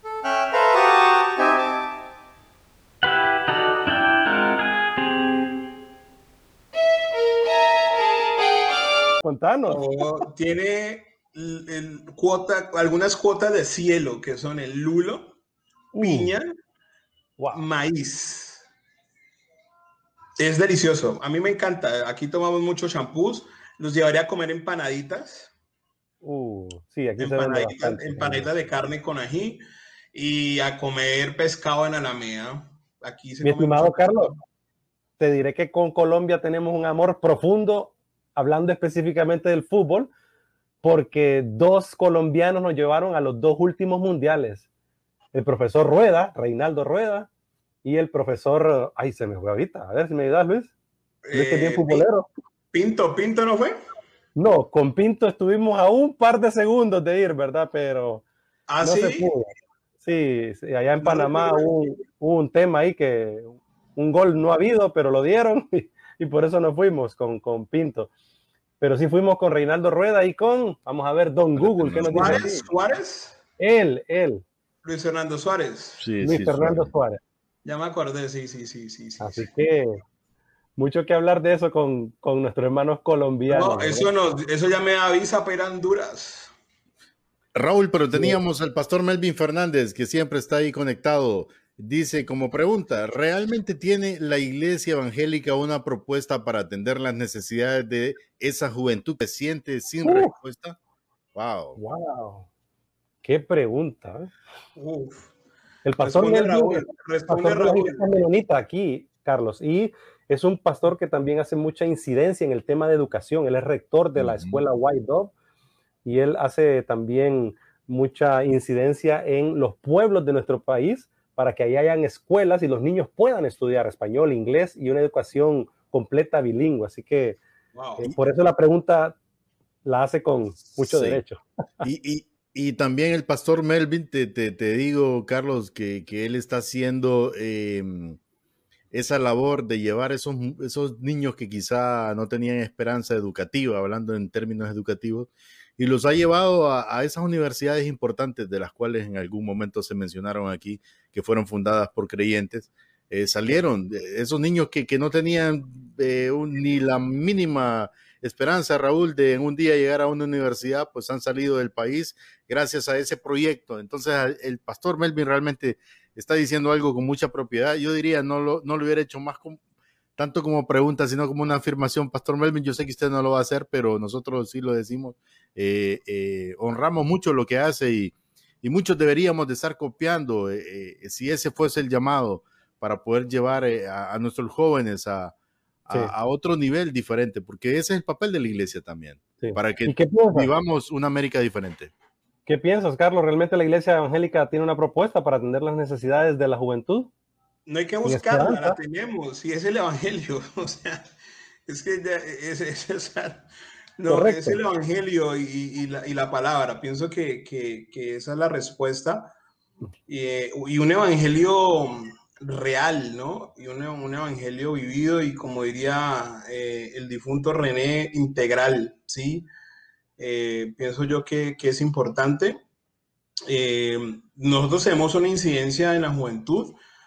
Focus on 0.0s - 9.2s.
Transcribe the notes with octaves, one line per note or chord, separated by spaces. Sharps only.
A4
C#4 E5 G5 F6 F#6
A4 B4 C5 E5 F5 A#5
F#4 G4 A5 A#5 C#6 D#6
C4 D#4 G4 E5 G#5
A5 D6
E4 G4 B4 F#5
D#4 F#4 A4 D5
D4 E4 D5 G5
G#3 C4 F4 A#4 F#5
G#4 G#5
C4 G4 G#4
E5
A#4
E5 G#5 A#5
G#4 A#4 A5
G#4 F#5 G5
D5 D6 F6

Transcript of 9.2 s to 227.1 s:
Contanos. Oh, tiene el, cuota, algunas cuotas de cielo, que son el lulo, uh. piña, wow. maíz. Es delicioso. A mí me encanta. Aquí tomamos muchos champús. Los llevaría a comer empanaditas. Uh, sí, aquí empanaditas, se empanaditas de carne con ají y a comer pescado en Alameda. Aquí se Mi estimado Carlos, te diré que con Colombia tenemos un amor profundo, hablando específicamente del fútbol, porque dos colombianos nos llevaron a los dos últimos mundiales. El profesor Rueda, Reinaldo Rueda, y el profesor, ay, se me fue ahorita, a ver si me ayudas, Luis. Luis, que bien futbolero. Pinto, Pinto no fue. No, con Pinto estuvimos a un par de segundos de ir, ¿verdad? Pero ¿Ah, no sí? se pudo. Sí, sí, allá en Panamá hubo, hubo, un tema ahí que un gol no ha habido, pero lo dieron y, y por eso nos fuimos con, con, Pinto. Pero sí fuimos con Reinaldo Rueda y con, vamos a ver, Don Google. ¿qué nos ¿Suárez? dice ¿Suárez? Él, él. Luis Fernando Suárez. Sí, Luis sí, Fernando Suárez. Suárez. Ya me acordé, sí, sí, sí, sí. sí Así sí. que mucho que hablar de eso con, con nuestros hermanos colombianos. No, eso, no, eso ya me avisa para Honduras. Raúl, pero teníamos al pastor Melvin Fernández, que siempre está ahí conectado. Dice como pregunta, ¿realmente tiene la iglesia evangélica una propuesta para atender las necesidades de esa juventud que siente sin Uh. respuesta? Wow. Wow. Qué pregunta. ¿eh? Uf. El pastor Responde Melvin, Raúl, el responde pastor de la Raúl. iglesia menonita aquí, Carlos, y es un pastor que también hace mucha incidencia en el tema de educación. Él es rector de la escuela White Dove y él hace también mucha incidencia en los pueblos de nuestro país para que ahí hayan escuelas y los niños puedan estudiar español, inglés y una educación completa bilingüe. Así que Wow. eh, por eso la pregunta la hace con mucho Sí. derecho. Y, y- y también el pastor Melvin, te, te- te digo, Carlos, que, que él está haciendo eh, esa labor de llevar esos, esos niños que quizá no tenían esperanza educativa, hablando en términos educativos, y los ha llevado a, a esas universidades importantes de las cuales en algún momento se mencionaron aquí, que fueron fundadas por creyentes. Eh, salieron eh, esos niños que, que no tenían eh, ni la mínima esperanza, Raúl, de en un día llegar a una universidad, pues han salido del país gracias a ese proyecto. Entonces, el pastor Melvin realmente está diciendo algo con mucha propiedad. Yo diría, no lo, no lo hubiera hecho más tanto como pregunta, sino como una afirmación. Pastor Melvin, yo sé que usted no lo va a hacer, pero nosotros sí lo decimos. Eh, eh, honramos mucho lo que hace y, y muchos deberíamos de estar copiando, eh, si ese fuese el llamado para poder llevar a, a nuestros jóvenes a, a- Sí. a otro nivel diferente, porque ese es el papel de la iglesia también, Sí. para que vivamos una América diferente. ¿Qué piensas, Carlos? ¿Realmente la iglesia evangélica tiene una propuesta para atender las necesidades de la juventud? No hay que buscarla, la tenemos, y es el evangelio. O sea, es que ya, es, es- sea, no, Correcto. es el evangelio y, y la, y la palabra. Pienso que, que- que esa es la respuesta. Y, eh, y un evangelio real, ¿no? Y un, un evangelio vivido y como diría eh, el difunto René, integral, ¿sí? Eh, pienso yo que, que es importante. Eh, nosotros tenemos una incidencia en la juventud.